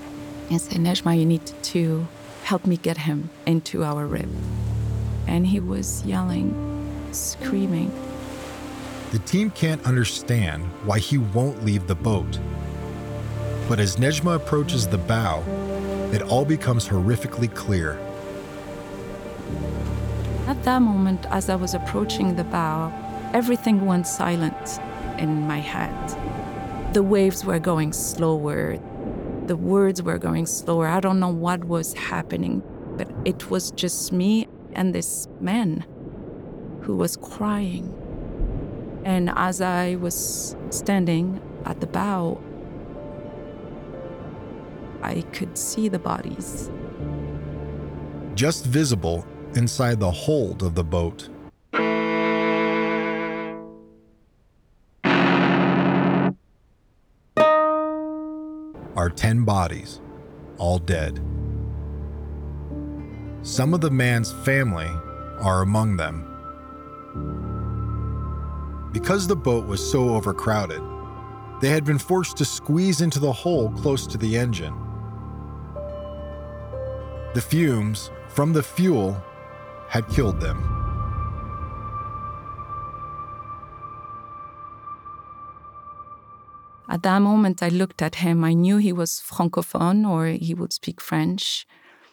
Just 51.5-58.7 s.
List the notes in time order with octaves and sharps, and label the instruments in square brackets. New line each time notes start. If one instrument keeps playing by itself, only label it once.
[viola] E3 A3
[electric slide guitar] F#2 C#3 F3
[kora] D#4 D#5